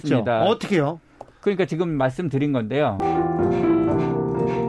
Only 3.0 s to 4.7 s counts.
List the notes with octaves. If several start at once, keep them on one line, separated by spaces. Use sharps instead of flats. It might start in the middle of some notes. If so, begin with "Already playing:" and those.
Already playing: E2 E3 G4
G4
F4
C2 A#2 F3 F4
E4
D2 C3 E3 D4
A#3
D2 C3 F3 A#3
A#3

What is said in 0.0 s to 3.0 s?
했습니다. 어떻게요? 그러니까 지금 말씀드린 건데요.